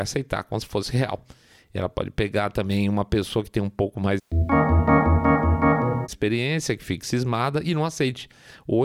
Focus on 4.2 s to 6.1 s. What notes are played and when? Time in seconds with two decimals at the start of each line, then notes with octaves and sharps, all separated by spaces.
4.32 E2
4.49 D#3 A#3 C#4
4.69 E2
4.88 D#3 A#3 C#4
5.06 E2
5.24 D#3 A#3 C#4
5.43 E2
5.62 D#3 A#3 C#4
5.82 B2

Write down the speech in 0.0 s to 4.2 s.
aceitar como se fosse real. Ela pode pegar também uma pessoa que tem um pouco mais